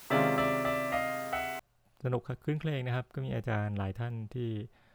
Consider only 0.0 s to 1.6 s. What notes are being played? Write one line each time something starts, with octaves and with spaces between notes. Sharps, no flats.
C3 D#3 G#3 C#4 F4 D5 E5
D5 E5
D5 E5
D#5 F5
E5 F#5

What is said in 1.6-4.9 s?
สนุกครื้นเครงนะครับ ก็มีอาจารย์หลายท่านที่